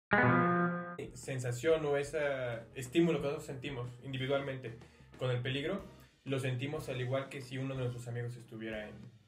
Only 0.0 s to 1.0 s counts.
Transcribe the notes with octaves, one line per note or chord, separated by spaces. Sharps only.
G#3
B3
B2
F3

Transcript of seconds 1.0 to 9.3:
sensación o ese estímulo que nosotros sentimos individualmente con el peligro lo sentimos al igual que si uno de nuestros amigos estuviera en,